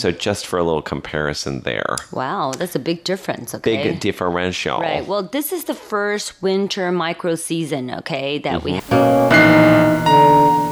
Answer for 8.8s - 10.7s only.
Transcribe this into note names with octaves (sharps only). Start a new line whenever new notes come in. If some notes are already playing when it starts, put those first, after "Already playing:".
B2 A#3 C#4
A#1 E3 D#4 F#6 C7
D3 A#5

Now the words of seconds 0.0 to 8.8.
So, just for a little comparison there. Wow, that's a big difference. Okay. Big differential. Right. Well, this is the first winter micro season, okay, that we Mhm.